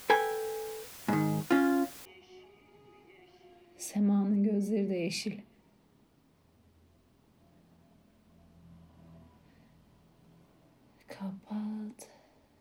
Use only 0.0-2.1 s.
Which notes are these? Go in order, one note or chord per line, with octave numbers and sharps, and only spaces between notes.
A4 B4 G5 G#5
G#2 D#3
C#4 F4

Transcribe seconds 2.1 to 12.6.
Sema'nın gözleri de yeşil. Kapat